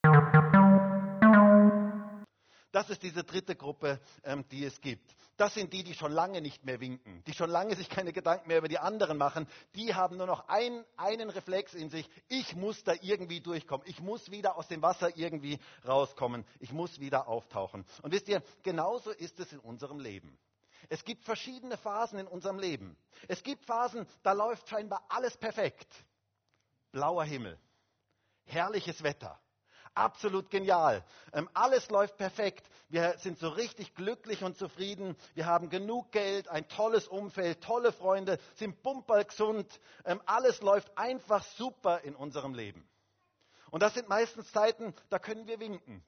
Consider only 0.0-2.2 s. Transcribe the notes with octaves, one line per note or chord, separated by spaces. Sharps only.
D#3
D3
D#3
G3
A3
G#3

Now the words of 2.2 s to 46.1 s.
Das ist diese dritte Gruppe, ähm, die es gibt. Das sind die, die schon lange nicht mehr winken, die schon lange sich keine Gedanken mehr über die anderen machen. Die haben nur noch ein, einen Reflex in sich. Ich muss da irgendwie durchkommen. Ich muss wieder aus dem Wasser irgendwie rauskommen. Ich muss wieder auftauchen. Und wisst ihr, genauso ist es in unserem Leben. Es gibt verschiedene Phasen in unserem Leben. Es gibt Phasen, da läuft scheinbar alles perfekt. Blauer Himmel, herrliches Wetter, absolut genial. Ähm, alles läuft perfekt. Wir sind so richtig glücklich und zufrieden. Wir haben genug Geld, ein tolles Umfeld, tolle Freunde, sind bumperlgesund. Ähm, alles läuft einfach super in unserem Leben. Und das sind meistens Zeiten, da können wir winken.